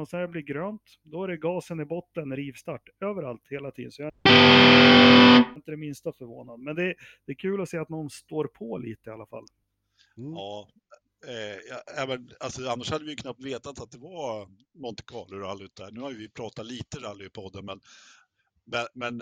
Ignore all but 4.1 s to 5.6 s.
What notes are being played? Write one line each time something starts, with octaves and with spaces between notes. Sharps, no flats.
B3 G4